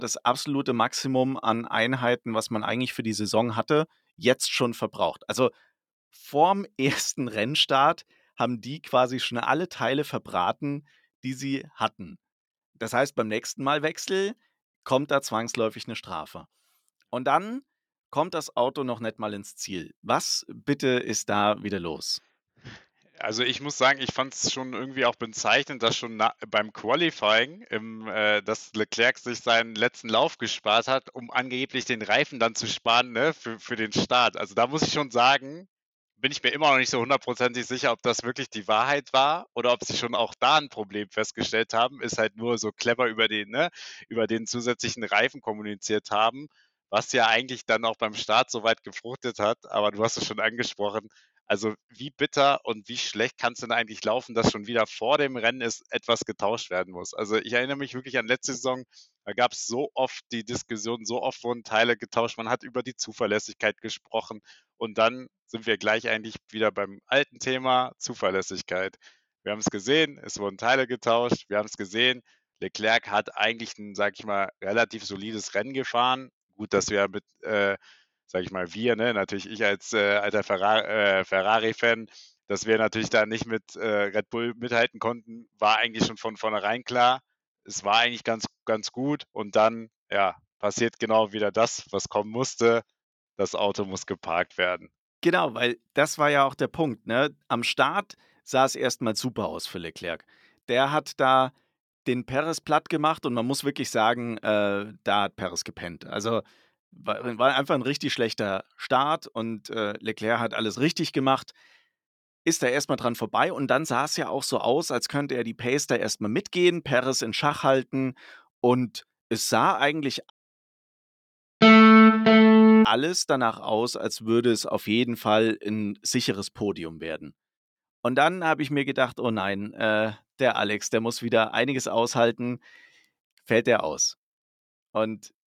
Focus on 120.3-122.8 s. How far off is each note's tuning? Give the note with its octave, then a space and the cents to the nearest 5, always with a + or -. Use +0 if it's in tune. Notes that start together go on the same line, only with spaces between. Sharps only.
A3 +5
A3 +0